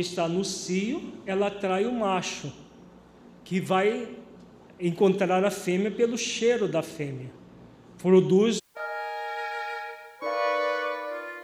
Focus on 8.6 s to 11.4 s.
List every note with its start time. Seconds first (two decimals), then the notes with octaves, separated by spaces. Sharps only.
8.77 A#4 D#5 G#5 F6
10.22 D#4 A#4 B4 D5 F5 C#6
11.11 F4